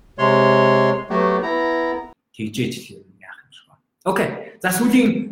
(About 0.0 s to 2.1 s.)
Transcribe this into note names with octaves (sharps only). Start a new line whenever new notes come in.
C3 G#3 C#5 C6
F#3 A3 B3 F#4 G4
B3 E4 A#5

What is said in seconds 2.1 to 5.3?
Тэгжээж л юм яах юм шиг байна. Окей. За сүүлийн